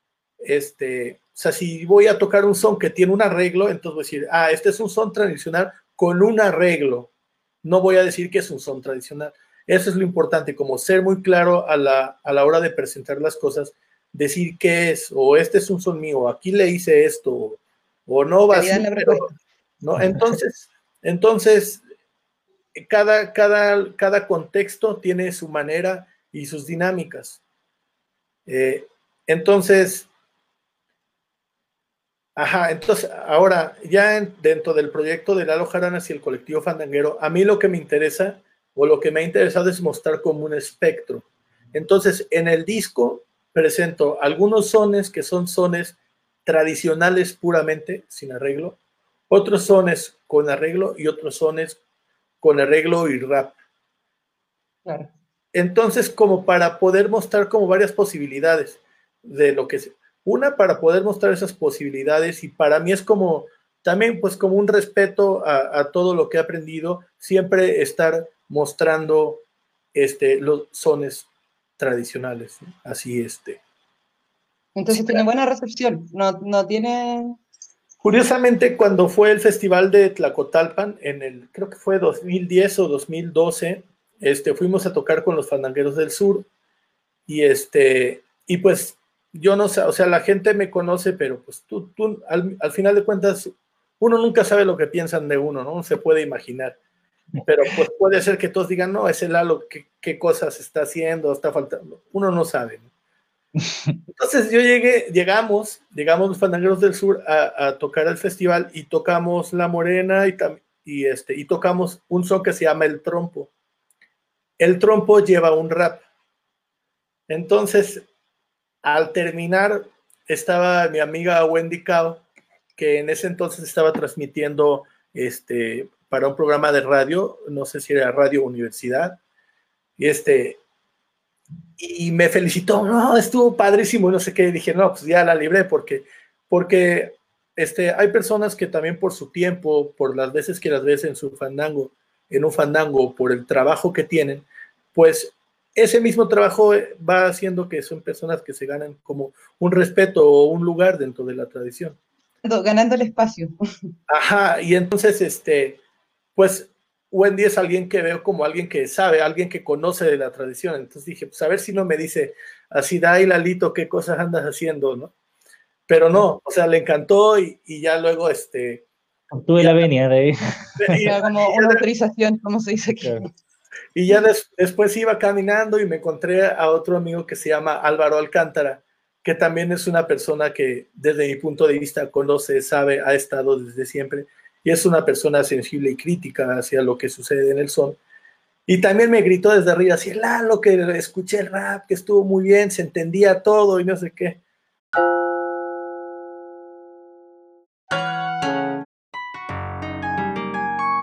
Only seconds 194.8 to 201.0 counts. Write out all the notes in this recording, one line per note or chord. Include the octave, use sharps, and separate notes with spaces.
F4 C5 F5 G#5 E6 F#6
E3 C#5 F#5 F6 F#6
C#3 A3 C#4 F7
B5
F#4
F#1
D#4
G#5
G3
A#3
G#5
C#6